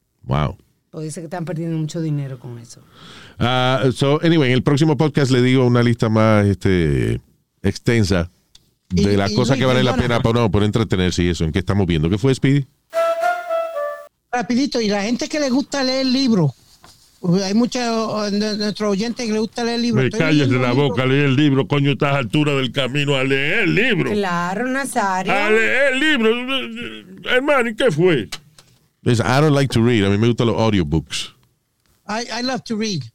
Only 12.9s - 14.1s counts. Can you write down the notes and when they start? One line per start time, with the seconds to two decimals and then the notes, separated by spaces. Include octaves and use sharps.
12.94 E5
13.21 F5
13.47 E5
13.74 D5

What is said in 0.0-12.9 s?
Wow. Porque dice que están perdiendo mucho dinero con eso. Ah, so, anyway, en el próximo podcast le digo una lista más este, extensa de Y- las y cosas Luis, que vale la pena para, no, por entretenerse y eso. ¿En qué estamos viendo? ¿Qué fue, Speedy?